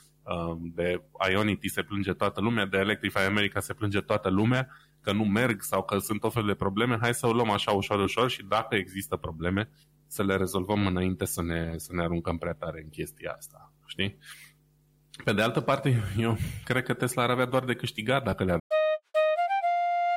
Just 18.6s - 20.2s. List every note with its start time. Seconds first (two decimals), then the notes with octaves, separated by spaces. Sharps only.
18.70 D#5
19.14 D#5
19.36 F5
19.49 G5
19.62 F5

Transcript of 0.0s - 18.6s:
Um, de Ionity se plânge toată lumea, de Electrify America se plânge toată lumea, că nu merg sau că sunt o fel de probleme, hai să o luăm așa ușor, ușor și dacă există probleme, să le rezolvăm înainte să ne, să ne aruncăm prea tare în chestia asta, știi? Pe de altă parte, eu cred că Tesla ar avea doar de câștigat dacă le-ar